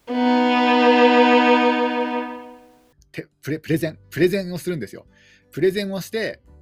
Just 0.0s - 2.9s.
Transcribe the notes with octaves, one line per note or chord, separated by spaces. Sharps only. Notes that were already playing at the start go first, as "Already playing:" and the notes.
B3 D#4